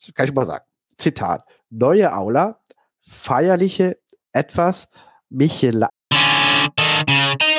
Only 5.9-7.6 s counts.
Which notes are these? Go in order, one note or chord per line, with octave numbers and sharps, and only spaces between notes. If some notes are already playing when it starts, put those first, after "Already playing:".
D3 C#4
D#3 A4
C#3
D#5 A#5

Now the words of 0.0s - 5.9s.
Kann ich mal sagen. Zitat. Neue Aula, feierliche, etwas